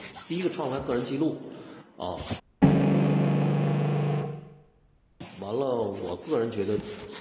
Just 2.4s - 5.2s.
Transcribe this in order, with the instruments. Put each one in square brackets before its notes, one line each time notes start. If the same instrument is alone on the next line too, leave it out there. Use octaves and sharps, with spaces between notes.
[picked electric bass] D3 F3 G3 C#4